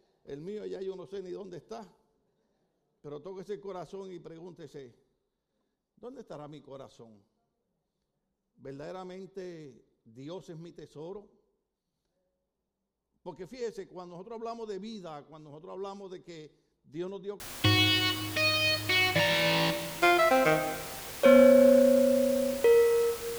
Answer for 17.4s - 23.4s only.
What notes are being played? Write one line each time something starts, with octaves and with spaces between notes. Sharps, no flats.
G#2 F#4
D#5
F#4
E3 D5 A#5
F4
E5
C4
D#3
B3 C5 C#5
A#4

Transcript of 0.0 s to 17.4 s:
El mío ya yo no sé ni dónde está. Pero toque ese corazón y pregúntese, ¿dónde estará mi corazón? ¿Verdaderamente Dios es mi tesoro? Porque fíjese, cuando nosotros hablamos de vida, cuando nosotros hablamos de que Dios nos dio